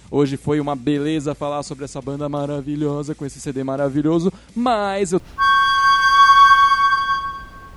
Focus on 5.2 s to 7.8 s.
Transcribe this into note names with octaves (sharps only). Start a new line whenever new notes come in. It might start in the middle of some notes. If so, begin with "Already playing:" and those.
C#6 G6